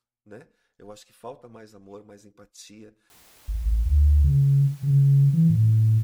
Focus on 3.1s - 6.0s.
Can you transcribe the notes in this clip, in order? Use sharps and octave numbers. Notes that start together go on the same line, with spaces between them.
G#1
A1
D2
C#3
C#3
E3
A2